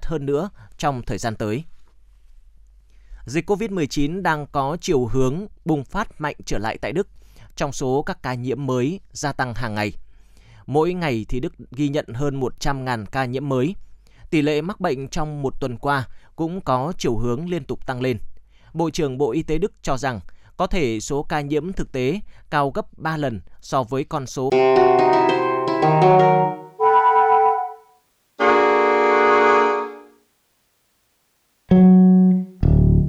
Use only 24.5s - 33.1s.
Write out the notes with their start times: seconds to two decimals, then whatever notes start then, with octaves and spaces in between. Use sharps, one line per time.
24.52 C3
24.76 F#4
24.99 D#4
25.13 E4
25.29 C5
25.67 E4
25.82 D#3
26.02 F#3
26.19 A#4
26.80 A4 F#5 G5 B5
28.40 A#3 D4 F#4 G#4 A4
31.71 F#3
32.63 D1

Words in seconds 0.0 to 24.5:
hơn nữa trong thời gian tới. Dịch COVID-19 đang có chiều hướng bùng phát mạnh trở lại tại Đức, trong số các ca nhiễm mới gia tăng hàng ngày. Mỗi ngày thì Đức ghi nhận hơn 100.000 ca nhiễm mới. Tỷ lệ mắc bệnh trong một tuần qua cũng có chiều hướng liên tục tăng lên. Bộ trưởng Bộ Y tế Đức cho rằng có thể số ca nhiễm thực tế cao gấp 3 lần so với con số